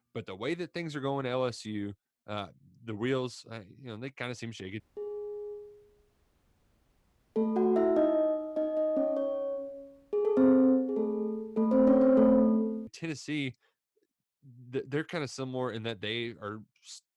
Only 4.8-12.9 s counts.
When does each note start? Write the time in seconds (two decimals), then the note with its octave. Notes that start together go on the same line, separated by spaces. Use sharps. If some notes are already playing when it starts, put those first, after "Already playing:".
4.97 G#4
7.36 A3 A4
7.56 F#4 F#5
7.76 E4 E5
7.96 D#4 D#5
8.56 D#4 D#5
8.77 D#4 D#5
8.97 C#4 C#5
9.17 C#4 C#5
10.13 G#4
10.25 A4
10.37 C4 C5
10.89 G#4
10.96 A3 A4
11.56 A3 A4
11.71 C4 C5
11.87 C#4 C#5
12.01 C4 C5
12.17 A3 A4